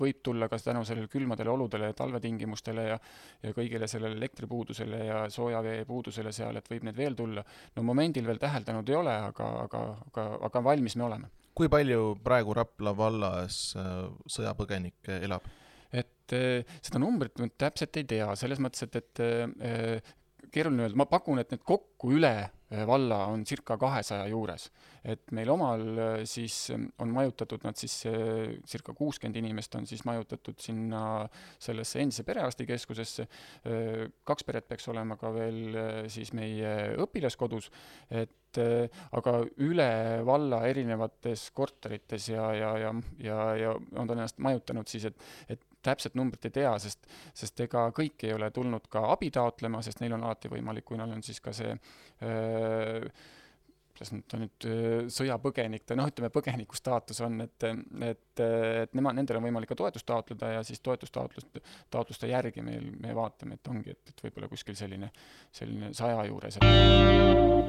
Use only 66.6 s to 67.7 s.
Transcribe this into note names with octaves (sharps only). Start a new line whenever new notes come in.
A1 G3 D4 F4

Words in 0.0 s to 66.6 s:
võib tulla ka tänu sellele külmadele oludele ja talvetingimustele ja ja kõigile sellele elektripuudusele ja soojavee puudusele seal, et võib need veel tulla. no momendil veel täheldanud ei ole, aga, aga, aga, aga valmis me oleme kui palju praegu Rapla vallas äh, sõjapõgenikke elab? et äh, seda numbrit ma täpselt ei tea, selles mõttes, et, et äh, keeruline öelda, ma pakun, et need kokku üle valla on circa kahesaja juures. et meil omal siis on majutatud nad siis, circa kuuskümmend inimest on siis majutatud sinna sellesse endise perearstikeskusesse, kaks peret peaks olema ka veel siis meie õpilaskodus, et aga üle valla erinevates korterites ja, ja, ja, ja, ja on ta ennast majutanud siis, et, et täpset numbrit ei tea, sest, sest ega kõik ei ole tulnud ka abi taotlema, sest neil on alati võimalik, kui neil on siis ka see öö, kuidas nüüd ta nüüd sõjapõgenik, ta noh, ütleme põgeniku staatus on, et, et, et nemad, nendel on võimalik ka toetust taotleda ja siis toetustaotlust, taotluste järgi meil, me vaatame, et ongi, et, et võib-olla kuskil selline, selline saja juures,